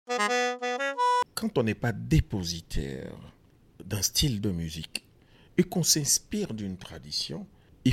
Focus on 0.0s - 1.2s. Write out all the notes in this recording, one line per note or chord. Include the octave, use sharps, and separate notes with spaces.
B3
G#3
B3
B3
C#4
B4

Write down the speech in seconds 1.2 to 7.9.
Quand on n'est pas dépositaire d'un style de musique et qu'on s'inspire d'une tradition, il